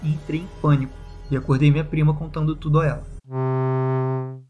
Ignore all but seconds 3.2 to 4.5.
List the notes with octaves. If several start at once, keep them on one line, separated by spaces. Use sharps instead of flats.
C3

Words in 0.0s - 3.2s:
e entrei em pânico e acordei minha prima contando tudo a ela.